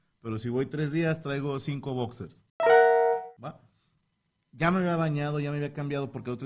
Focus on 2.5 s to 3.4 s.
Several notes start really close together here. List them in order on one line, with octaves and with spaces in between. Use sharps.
E5 A#5 A#4 F#5